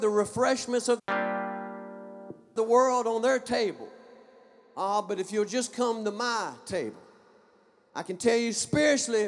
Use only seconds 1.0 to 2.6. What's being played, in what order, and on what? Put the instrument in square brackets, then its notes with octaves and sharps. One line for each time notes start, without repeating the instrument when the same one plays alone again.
[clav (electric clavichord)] G3 A#3 C4 D4 F4 G4